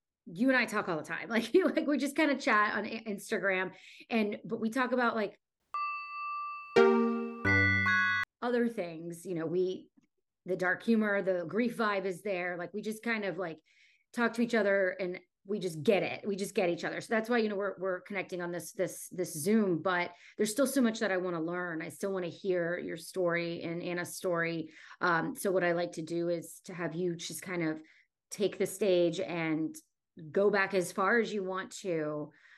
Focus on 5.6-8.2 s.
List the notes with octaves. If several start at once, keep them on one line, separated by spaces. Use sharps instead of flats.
D6
A#3 G4 A#4
G2 F#6 B6 C7
C#6 F#6 G#6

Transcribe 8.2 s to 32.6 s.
other things you know we the dark humor, the grief vibe is there. Like we just kind of like talk to each other and we just get it. We just get each other. So that's why you know we're we're connecting on this this this Zoom, but there's still so much that I want to learn. I still want to hear your story and Anna's story. Um, so what I like to do is to have you just kind of take the stage and go back as far as you want to